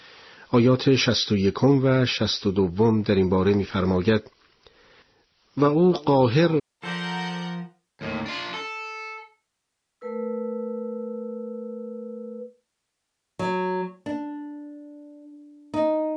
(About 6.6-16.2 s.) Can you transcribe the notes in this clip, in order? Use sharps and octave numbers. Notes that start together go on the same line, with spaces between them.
F3 A4 A#4 C5 D5 F#5 G6
D#2 A2
D4 F4
A4
A3 A#4 B4 E6
F#3
D4
D#4